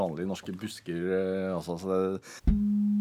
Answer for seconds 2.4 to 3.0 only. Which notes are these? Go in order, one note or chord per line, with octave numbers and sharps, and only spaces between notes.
G#3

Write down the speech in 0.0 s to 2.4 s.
vanlig i norske busker. eh, Også, så det,